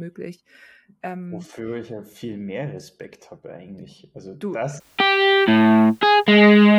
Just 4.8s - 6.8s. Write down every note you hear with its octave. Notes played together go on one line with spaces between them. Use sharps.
G4
A2
G#4
G#3